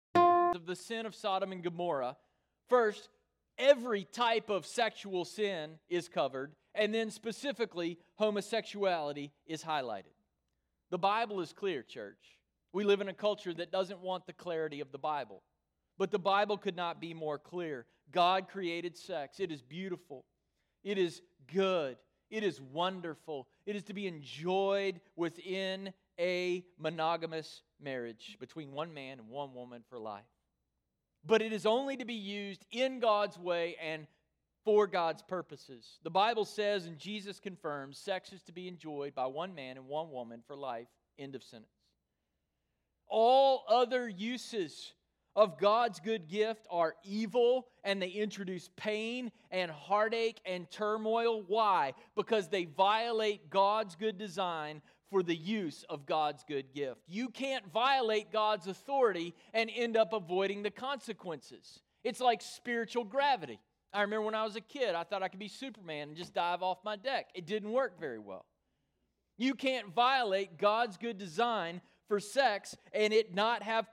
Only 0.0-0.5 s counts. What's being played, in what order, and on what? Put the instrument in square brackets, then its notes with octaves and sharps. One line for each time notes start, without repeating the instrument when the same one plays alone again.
[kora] F4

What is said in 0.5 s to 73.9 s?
of the sin of Sodom and Gomorrah, first, every type of sexual sin is covered, and then specifically, homosexuality is highlighted. The Bible is clear, church. We live in a culture that doesn't want the clarity of the Bible. But the Bible could not be more clear. God created sex. It is beautiful. It is good. It is wonderful. It is to be enjoyed within a monogamous marriage between one man and one woman for life. But it is only to be used in God's way and for God's purposes. The Bible says, and Jesus confirms, sex is to be enjoyed by one man and one woman for life. End of sentence all other uses of God's good gift are evil and they introduce pain and heartache and turmoil. Why? Because they violate God's good design for the use of God's good gift. You can't violate God's authority and end up avoiding the consequences. It's like spiritual gravity. I remember when I was a kid, I thought I could be Superman and just dive off my deck. It didn't work very well. You can't violate God's good design for sex and it not have